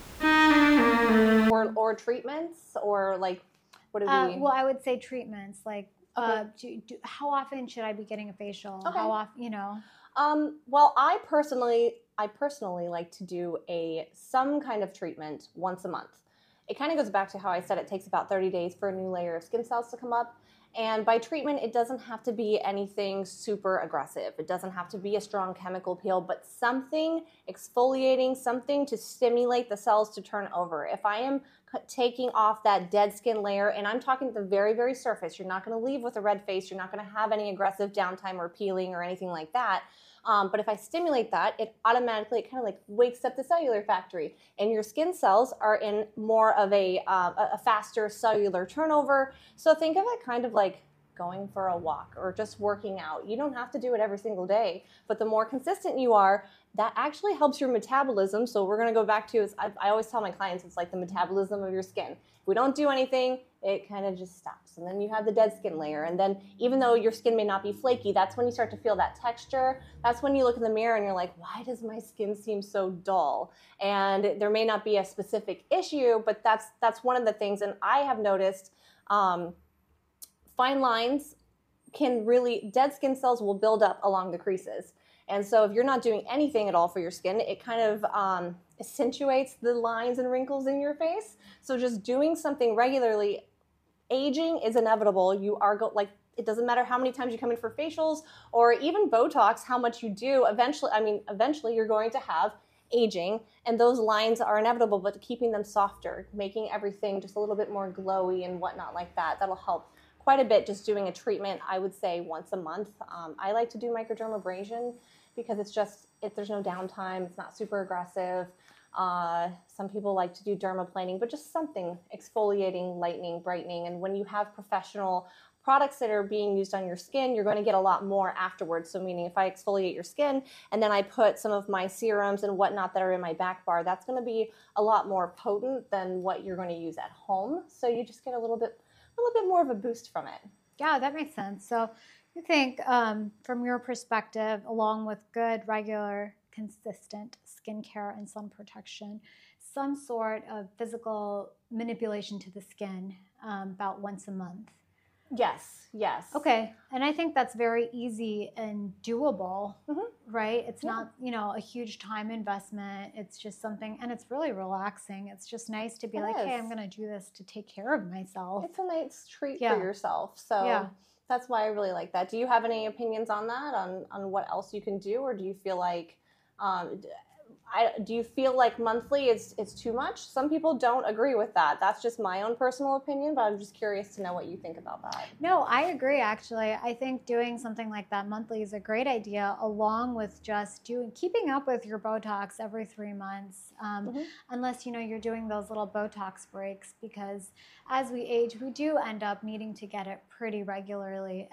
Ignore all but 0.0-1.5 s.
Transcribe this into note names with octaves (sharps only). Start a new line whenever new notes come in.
D#4
D4
A#3
A3